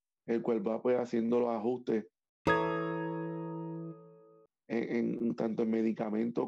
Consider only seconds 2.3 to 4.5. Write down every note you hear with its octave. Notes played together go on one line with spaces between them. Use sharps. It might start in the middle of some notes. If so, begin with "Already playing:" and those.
E3 A4 C#5 A#5 D#6 G#6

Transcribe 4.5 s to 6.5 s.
en, tanto en medicamento